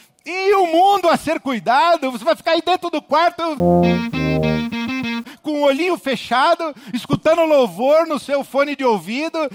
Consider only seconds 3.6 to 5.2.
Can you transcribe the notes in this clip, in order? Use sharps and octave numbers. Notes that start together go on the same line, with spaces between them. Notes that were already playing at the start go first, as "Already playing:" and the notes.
Already playing: F2 F3
A#3
D#2 D#3 C4
A#3
A#3
C4
A#3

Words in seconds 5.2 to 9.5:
com o olhinho fechado, escutando louvor no seu fone de ouvido,